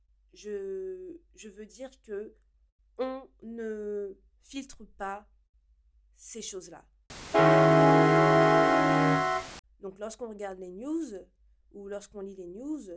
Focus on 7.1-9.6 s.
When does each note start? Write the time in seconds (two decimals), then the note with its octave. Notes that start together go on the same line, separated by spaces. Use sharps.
7.35 D#3 C#4 E4 F#4 G#4 E5 C6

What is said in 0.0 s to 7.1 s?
je, je veux dire que on ne filtre pas ces choses-là.